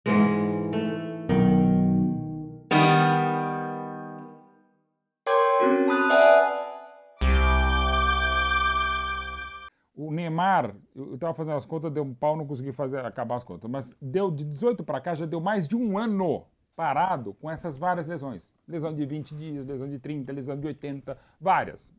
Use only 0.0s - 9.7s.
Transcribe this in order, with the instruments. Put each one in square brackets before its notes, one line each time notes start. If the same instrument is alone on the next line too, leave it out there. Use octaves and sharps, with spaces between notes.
[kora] G#2 E3 G#3
A3
[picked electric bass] B1 [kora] D#3
[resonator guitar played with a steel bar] D#3 G3 B3
[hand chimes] A#4 C#5 G5 C6 D6 G#6
C4 C#4 F#4 A4
A5 B5 D#6 F#6
B4 D5 E5 F#5 G#5 A5
[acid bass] C2 [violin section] D6 G6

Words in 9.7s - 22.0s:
O Neymar, eu estava fazendo as contas, deu um pau, não consegui fazer, acabar as contas, mas deu de 18 para cá, já deu mais de um ano parado com essas várias lesões. Lesão de 20 dias, lesão de 30, lesão de 80, várias.